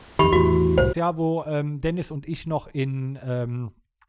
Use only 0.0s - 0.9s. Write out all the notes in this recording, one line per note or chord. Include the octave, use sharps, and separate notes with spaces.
F2 D#3 G4 B5 C#6
E2 A2 E3 F#4
C2 A2 C5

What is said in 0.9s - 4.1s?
Jahr, wo ähm, Dennis und ich noch in, ähm,